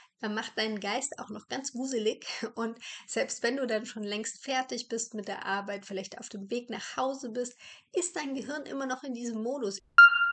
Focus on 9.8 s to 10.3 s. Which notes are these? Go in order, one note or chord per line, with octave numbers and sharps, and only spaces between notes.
F6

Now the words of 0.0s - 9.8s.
er macht deinen Geist auch noch ganz wuselig. Und selbst wenn du dann schon längst fertig bist mit der Arbeit, vielleicht auf dem Weg nach Hause bist, ist dein Gehirn immer noch in diesem Modus.